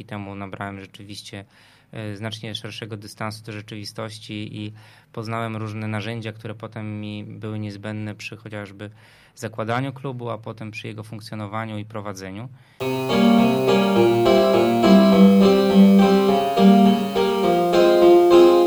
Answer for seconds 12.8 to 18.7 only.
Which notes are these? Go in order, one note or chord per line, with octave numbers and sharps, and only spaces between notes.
C3
G3 A#3 C#4
C3
G3 A#3 C#4
A#2
G3 C4 E4
A#2
G3 C4 E4
G2
G3 C4 G4
G2
G3 C4 G4
C#3
G3 A#3
C#3
G3 A#3
F3
G#3 C4 F4 C5
F3
G#3 C4 F4 C5